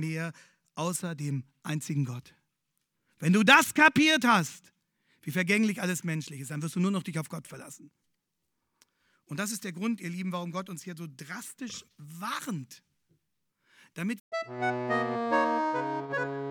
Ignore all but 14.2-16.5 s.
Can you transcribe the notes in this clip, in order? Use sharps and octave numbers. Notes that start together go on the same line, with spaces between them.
E5
B2
F#5
A#3 D#5
D#4 C#5
C#3 B4
C#5
C#3 B4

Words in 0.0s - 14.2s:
mehr außer dem einzigen Gott. Wenn du das kapiert hast, wie vergänglich alles menschlich ist, dann wirst du nur noch dich auf Gott verlassen. Und das ist der Grund, ihr Lieben, warum Gott uns hier so drastisch warnt. Damit